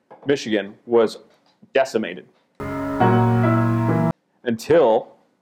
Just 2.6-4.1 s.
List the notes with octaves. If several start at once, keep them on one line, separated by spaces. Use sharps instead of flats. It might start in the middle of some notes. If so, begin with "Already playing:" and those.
Already playing: F#2 C#3 G#3 G#4
A#2 F#3 A#3 F#4 F#5
E4 E5
E3 A#3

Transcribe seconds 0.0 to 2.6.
Michigan was decimated